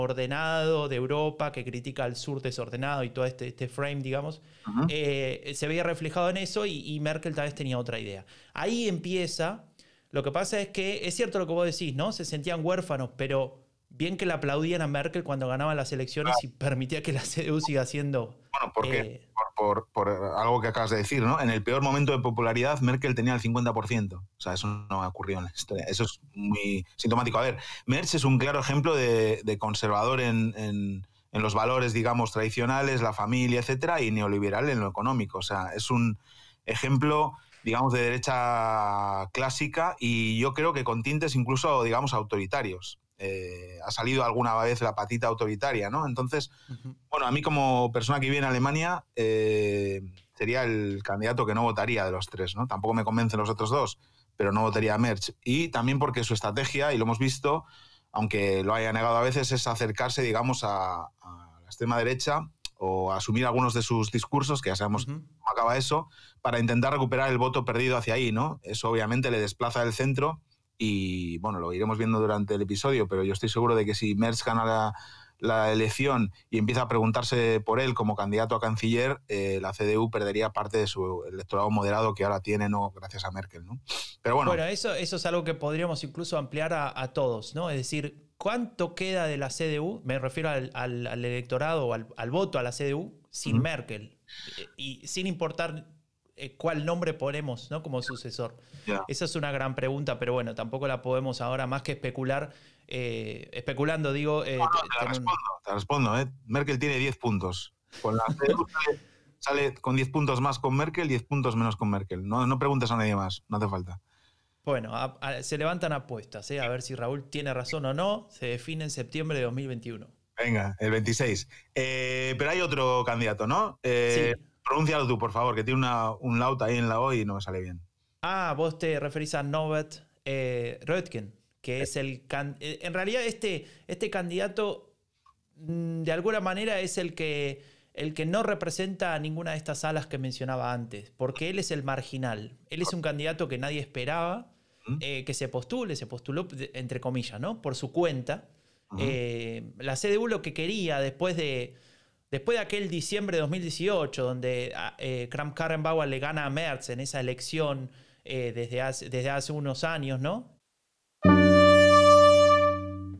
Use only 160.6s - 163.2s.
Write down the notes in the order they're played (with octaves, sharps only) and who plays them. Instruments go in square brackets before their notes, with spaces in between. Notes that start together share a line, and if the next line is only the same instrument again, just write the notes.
[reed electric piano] F#2 D4 [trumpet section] D5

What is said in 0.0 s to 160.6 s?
ordenado de Europa, que critica al sur desordenado y todo este, este frame, digamos, eh, se veía reflejado en eso y, y Merkel tal vez tenía otra idea. Ahí empieza. Lo que pasa es que es cierto lo que vos decís, ¿no? Se sentían huérfanos, pero bien que le aplaudían a Merkel cuando ganaba las elecciones y permitía que la CDU siga siendo... Bueno, porque, eh, por, por, algo que acabas de decir, ¿no? En el peor momento de popularidad, Merkel tenía el 50%. O sea, eso no ha ocurrido en la historia. Eso es muy sintomático. A ver, Merz es un claro ejemplo de, conservador en, en, los valores, digamos, tradicionales, la familia, etcétera, y neoliberal en lo económico. O sea, es un ejemplo digamos, de derecha clásica y yo creo que con tintes incluso, digamos, autoritarios. Eh, ha salido alguna vez la patita autoritaria, ¿no? Entonces, bueno, a mí como persona que vive en Alemania, eh, sería el candidato que no votaría de los tres, ¿no? Tampoco me convencen los otros dos, pero no votaría a Merch. Y también porque su estrategia, y lo hemos visto, aunque lo haya negado a veces, es acercarse, digamos, a, la extrema derecha o asumir algunos de sus discursos, que ya sabemos cómo acaba eso, para intentar recuperar el voto perdido hacia ahí, ¿no? Eso obviamente le desplaza del centro y bueno, lo iremos viendo durante el episodio, pero yo estoy seguro de que si Merz gana la, elección y empieza a preguntarse por él como candidato a canciller, eh, la CDU perdería parte de su electorado moderado que ahora tiene, ¿no? Gracias a Merkel, ¿no? Pero bueno. Bueno, eso, eso es algo que podríamos incluso ampliar a, todos, ¿no? Es decir, ¿cuánto queda de la CDU? Me refiero al, electorado o al, voto a la CDU sin Merkel. Y sin importar eh, cuál nombre ponemos ¿no? como sucesor. Esa es una gran pregunta, pero bueno, tampoco la podemos ahora más que especular. Eh, especulando, digo. Eh, te, respondo, te respondo. Merkel tiene 10 puntos. Con la sale, con 10 puntos más con Merkel, 10 puntos menos con Merkel. No, no preguntes a nadie más, no hace falta. Bueno, se levantan apuestas, a ver si Raúl tiene razón o no. Se define en septiembre de 2021. Venga, el 26. pero hay otro candidato, ¿no? sí. Pronúncialo tú, por favor, que tiene un laut ahí en la O y no me sale bien. Ah, vos te referís a Norbert eh, Röttgen, que es el... Eh, en realidad este, este candidato mm, de alguna manera es el que, el que no representa a ninguna de estas alas que mencionaba antes, porque él es el marginal. Él es un candidato que nadie esperaba eh, que se postule, se postuló entre comillas, ¿no? Por su cuenta. la CDU lo que quería después de Después de aquel diciembre de 2018, donde eh, Kram Karrenbauer le gana a Merz en esa elección eh, desde, hace, desde hace unos años, ¿no?